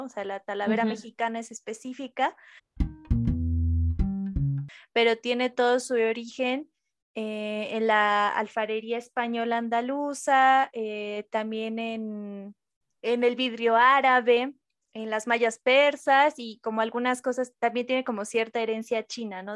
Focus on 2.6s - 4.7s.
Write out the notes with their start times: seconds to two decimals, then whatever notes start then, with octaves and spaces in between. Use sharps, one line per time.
2.80 D#4
3.11 A#2
3.27 E2
3.99 G3
4.36 C#3